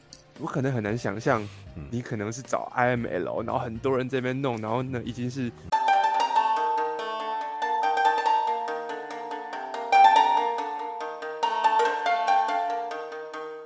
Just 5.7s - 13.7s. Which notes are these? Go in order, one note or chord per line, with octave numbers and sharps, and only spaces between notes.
C3 A5
G5
G3
A5
C3
A#5
A3 A5
D#3
D#3
A3
D3
D3
A#3 A5
D#3 G5
G5
D#3 A5
A5
D#3 A#5
A#3
D#3
D3
A#3
D3
C3
A#3
C3 G5
A5
D3 A#5
A#3
D3
A#3
D#3
D#3
A3 A#5
D3 A5
A#4
D3 C5
A3 F5
D3 G5
D3 F5
A#3
D#3
D#3
D#3